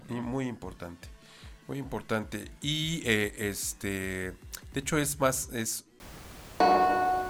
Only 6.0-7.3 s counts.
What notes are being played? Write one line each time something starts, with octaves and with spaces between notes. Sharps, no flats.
F#4